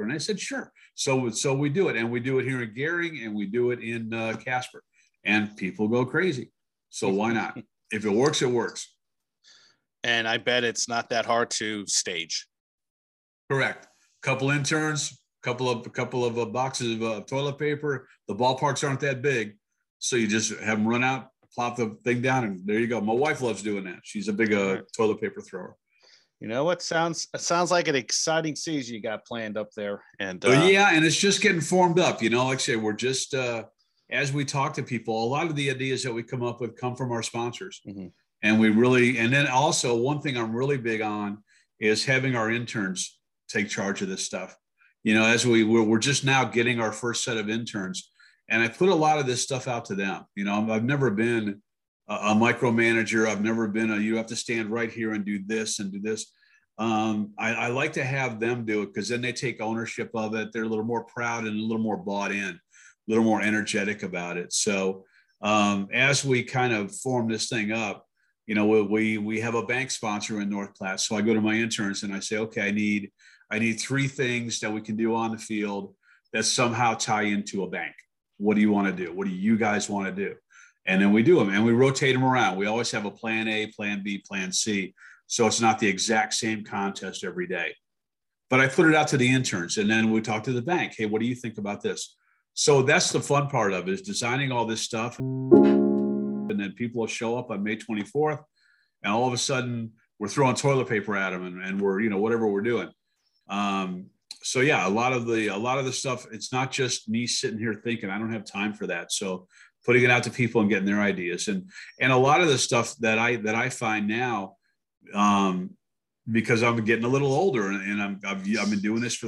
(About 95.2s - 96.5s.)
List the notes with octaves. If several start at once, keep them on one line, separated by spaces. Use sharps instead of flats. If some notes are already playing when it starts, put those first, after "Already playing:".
Already playing: C3
G#3 C#4 F4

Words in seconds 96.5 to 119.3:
And then people will show up on May 24th and all of a sudden we're throwing toilet paper at them and, and we're, you know, whatever we're doing. Um, so yeah, a lot of the a lot of the stuff. It's not just me sitting here thinking. I don't have time for that. So putting it out to people and getting their ideas and and a lot of the stuff that I that I find now, um, because I'm getting a little older and, and I'm I've, I've been doing this for